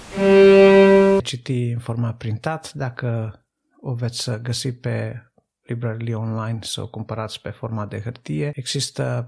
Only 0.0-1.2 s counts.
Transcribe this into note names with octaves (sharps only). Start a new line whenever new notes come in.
G3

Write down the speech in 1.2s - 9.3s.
citi în format printat, dacă o veți găsi pe librările online să o cumpărați pe format de hârtie. Există